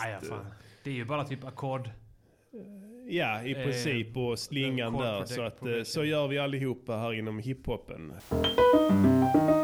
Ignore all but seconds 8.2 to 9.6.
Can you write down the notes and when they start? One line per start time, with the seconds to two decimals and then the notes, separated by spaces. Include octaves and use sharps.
8.31 E1
8.44 G7
8.58 B4
8.73 D#4
8.89 G2
9.04 C3
9.22 G5
9.34 D#3
9.48 D#4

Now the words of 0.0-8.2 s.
Ja, ja, fan. Det är ju bara typ ackord. Ja, i princip och slingan där. Så, att, så gör vi allihopa här inom hiphopen.